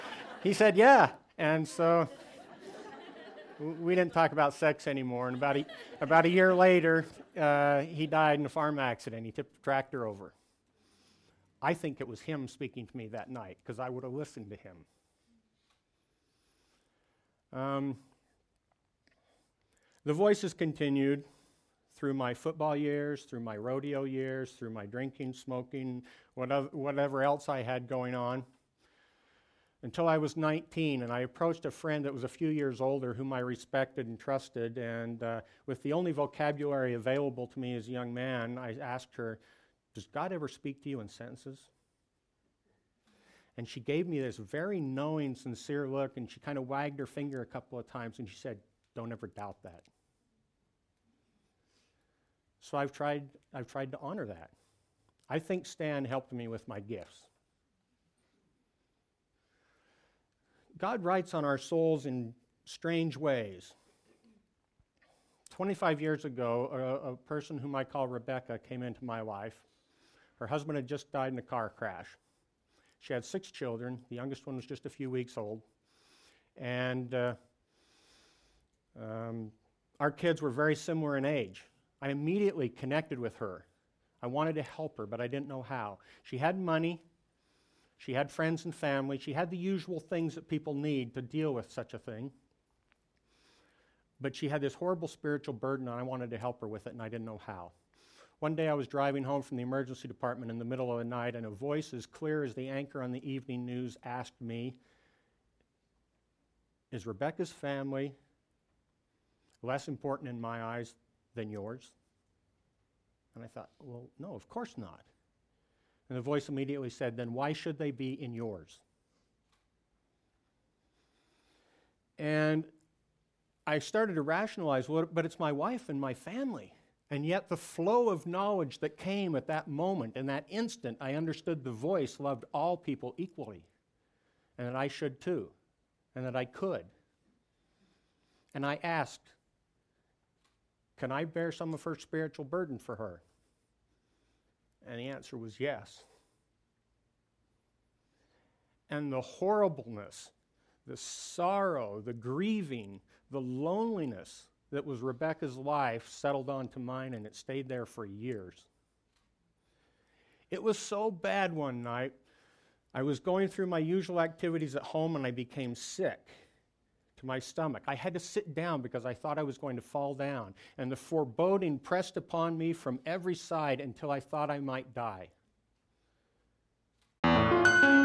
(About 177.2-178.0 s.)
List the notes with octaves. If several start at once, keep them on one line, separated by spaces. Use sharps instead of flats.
E2
A2
F4
F#6
C#4